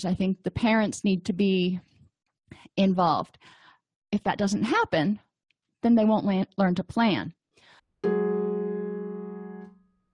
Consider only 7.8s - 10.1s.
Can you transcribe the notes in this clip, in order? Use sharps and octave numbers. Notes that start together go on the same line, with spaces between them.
F#3 G#3 G#4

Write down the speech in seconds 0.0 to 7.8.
I think the parents need to be involved. If that doesn't happen, then they won't learn to plan.